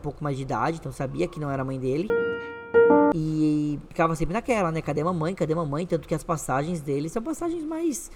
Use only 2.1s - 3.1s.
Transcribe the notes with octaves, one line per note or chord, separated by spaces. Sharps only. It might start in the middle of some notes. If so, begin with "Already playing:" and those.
Already playing: A#4
A#4
D4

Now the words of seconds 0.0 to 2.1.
pouco mais de idade, então sabia que não era a mãe dele.